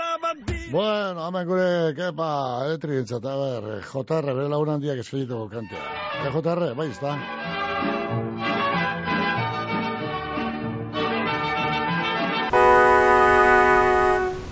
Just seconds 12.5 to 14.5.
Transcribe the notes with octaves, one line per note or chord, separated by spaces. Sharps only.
B3 F#4 G#4 B4 D#5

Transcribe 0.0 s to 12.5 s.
Bueno, amen gure, kepa, etrintza, eta ber, JR, bere launan diak eskelituko kantea. Eh, JR, bai, izta?